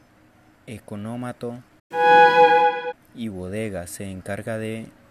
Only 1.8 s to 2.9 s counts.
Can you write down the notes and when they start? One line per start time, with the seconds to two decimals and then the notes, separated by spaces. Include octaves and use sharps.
1.96 B4 G#5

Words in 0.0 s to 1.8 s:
Económato